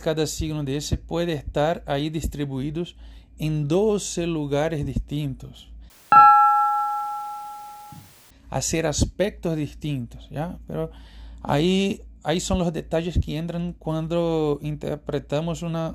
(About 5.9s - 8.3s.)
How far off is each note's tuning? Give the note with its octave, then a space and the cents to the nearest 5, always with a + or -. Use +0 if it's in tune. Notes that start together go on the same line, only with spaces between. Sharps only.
G#5 +0 E6 +25